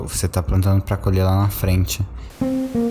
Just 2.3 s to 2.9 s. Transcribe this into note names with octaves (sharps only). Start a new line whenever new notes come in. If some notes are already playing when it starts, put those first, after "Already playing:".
C4
A#3